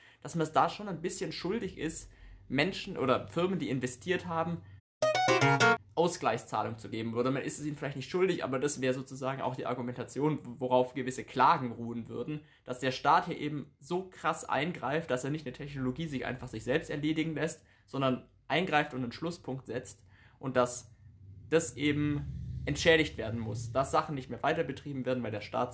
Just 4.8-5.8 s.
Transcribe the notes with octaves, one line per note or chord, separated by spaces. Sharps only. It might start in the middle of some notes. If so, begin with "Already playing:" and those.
D#5
F#5
E4 F#4 G4 C5
C#3 A#4
F#3 A#3 A4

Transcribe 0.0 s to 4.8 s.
dass man es da schon ein bisschen schuldig ist, Menschen oder Firmen, die investiert haben,